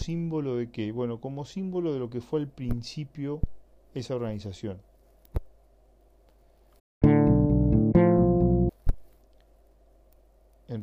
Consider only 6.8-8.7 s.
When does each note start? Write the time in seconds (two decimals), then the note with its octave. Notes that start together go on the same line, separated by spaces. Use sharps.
7.04 A2 D3
7.27 B1
7.49 B1
7.72 A2
7.95 A2 F3
8.17 B1
8.40 B1